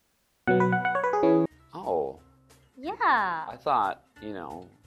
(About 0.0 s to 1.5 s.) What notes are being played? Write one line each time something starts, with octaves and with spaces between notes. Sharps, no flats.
B2 F#3 B3 F#5
B4
F#5
F#5
C#5
B4
G#4
E3 C#4